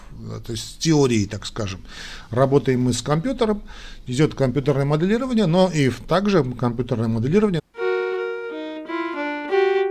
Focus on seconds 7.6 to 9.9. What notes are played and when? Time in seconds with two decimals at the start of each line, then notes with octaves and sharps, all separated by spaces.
7.76 F#4 A#4
8.17 A#4
8.50 D#4
8.87 E4 F4
9.16 D4
9.49 F#4 G4